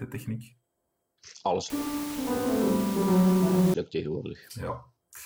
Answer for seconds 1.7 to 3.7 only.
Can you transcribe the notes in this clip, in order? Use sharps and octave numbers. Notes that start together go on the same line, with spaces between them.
D4
C4
B3
C4
A3
G3
G3
F#3
E3
F#3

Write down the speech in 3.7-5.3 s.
lukt tegenwoordig. Ja.